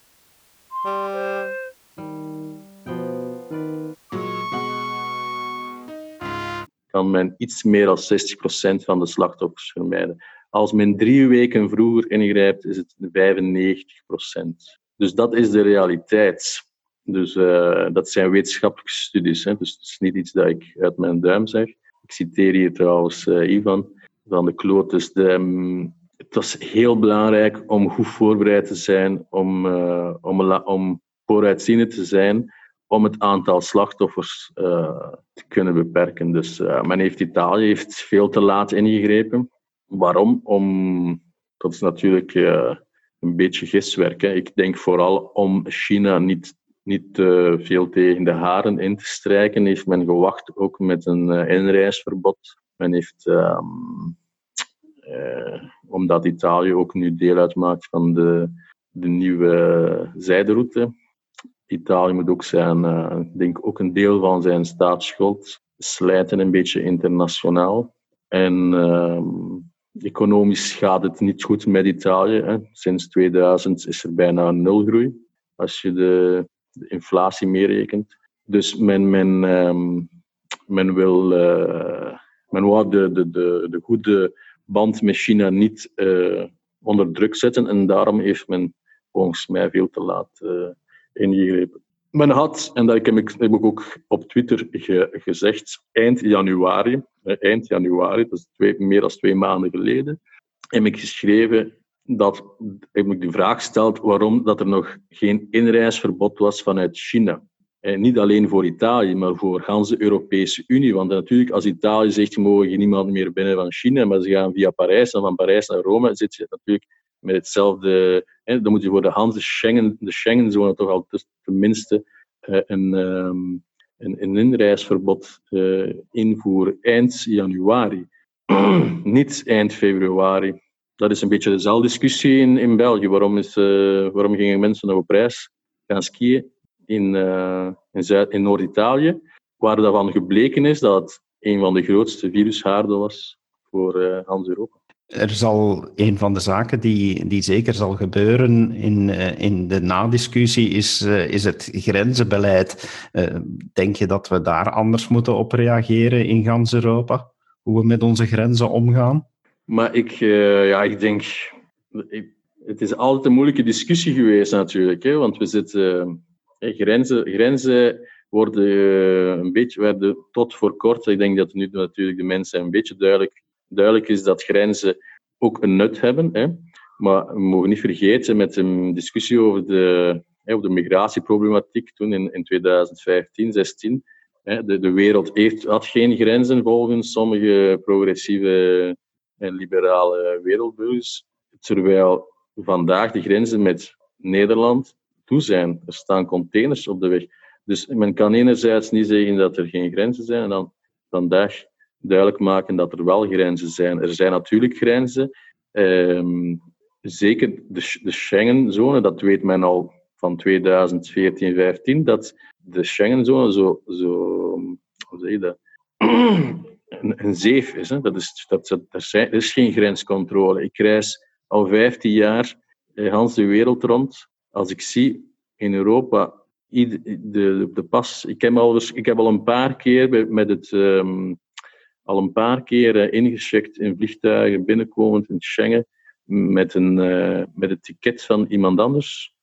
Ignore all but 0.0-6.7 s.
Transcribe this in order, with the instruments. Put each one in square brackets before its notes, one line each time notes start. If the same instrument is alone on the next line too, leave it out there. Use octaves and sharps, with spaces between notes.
[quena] C6
[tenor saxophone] G3
[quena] C5
[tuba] D#3 [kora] G3
[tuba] B2 [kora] F3 B3 G5
[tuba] D#3 [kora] F4 B4 D5
[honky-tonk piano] A#2 F#3 G#3 [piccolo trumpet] C#6
[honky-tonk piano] B2 G#3 F#5
D#4
[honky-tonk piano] C#2 G#2 [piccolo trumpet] F4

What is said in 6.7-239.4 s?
kan men iets meer dan 60% van de slachtoffers vermijden. Als men drie weken vroeger ingrijpt, is het 95%. Dus dat is de realiteit. Dus dat zijn wetenschappelijke studies. Hè? Dus het is niet iets dat ik uit mijn duim zeg. Ik citeer hier trouwens Ivan van de Kloot. Dus de, um, het was heel belangrijk om goed voorbereid te zijn, om, uh, om, om vooruitziend te zijn, om het aantal slachtoffers te kunnen beperken. Dus men heeft Italië heeft veel te laat ingegrepen. Waarom? Om, dat is natuurlijk een beetje giswerk. Hè. Ik denk vooral om China niet, niet te veel tegen de haren in te strijken, heeft men gewacht ook met een inreisverbod. Men heeft ehm, eh, omdat Italië ook nu deel uitmaakt van de, de nieuwe zijderoute. Italië moet ook zijn, denk ook een deel van zijn staatsschuld slijten een beetje internationaal. En uh, economisch gaat het niet goed met Italië. Hè. Sinds 2000 is er bijna nul groei, als je de, de inflatie meerekent. Dus men, men, um, men wil, uh, men wil de, de, de, de goede band met China niet uh, onder druk zetten. En daarom heeft men volgens mij veel te laat uh, ingegrepen. Men had, en dat heb ik, heb ik ook op Twitter ge, gezegd, eind januari, eind januari, dat is twee, meer dan twee maanden geleden, heb ik geschreven dat ik de vraag gesteld waarom dat er nog geen inreisverbod was vanuit China. En eh, niet alleen voor Italië, maar voor de Europese Unie. Want natuurlijk, als Italië zegt, je mogen niemand meer binnen van China, maar ze gaan via Parijs en van Parijs naar Rome, zit je natuurlijk met hetzelfde... Dan moet je voor de hele Schengen, de Schengenzone toch al tenminste uh, een, um, een, een, inreisverbod uh, invoeren eind januari. niet eind februari. Dat is een beetje dezelfde discussie in, in België. Waarom, is, uh, waarom gingen mensen nog op reis gaan skiën? in, in, Zuid- in Noord-Italië, waar daarvan gebleken is dat het een van de grootste virushaarden was voor uh, Hans Europa. Er zal een van de zaken die, die zeker zal gebeuren in, uh, in de nadiscussie is, is het grenzenbeleid. denk je dat we daar anders moeten op reageren in gans Europa? Hoe we met onze grenzen omgaan? Maar ik, ja, ik denk... Ik, het is altijd een moeilijke discussie geweest natuurlijk, hè, want we zitten Grenzen, grenzen worden eh, een beetje, werden tot voor kort, ik denk dat nu natuurlijk de mensen een beetje duidelijk, duidelijk is dat grenzen ook een nut hebben. Hè. Maar we mogen niet vergeten met een discussie over de, hè, over de migratieproblematiek toen in, in 2015, 16. Hè, de, de wereld heeft, had geen grenzen volgens sommige progressieve en liberale wereldburgers. Terwijl vandaag de grenzen met Nederland toe zijn. Er staan containers op de weg. Dus men kan enerzijds niet zeggen dat er geen grenzen zijn en dan vandaag duidelijk maken dat er wel grenzen zijn. Er zijn natuurlijk grenzen. Ehm, zeker de, de Schengenzone, dat weet men al van 2014, 15, dat de Schengenzone zo, zo hoe zeg je dat, een, een zeef is. Hè. Dat is, dat, dat, er is geen grenscontrole. Ik reis al 15 jaar eh, de wereld rond. Als ik zie in Europa de, de, pas. Ik heb, al, ik heb al een paar keer met het. Um, al een paar keer ingecheckt in vliegtuigen binnenkomend in Schengen met, een, uh, met het ticket van iemand anders.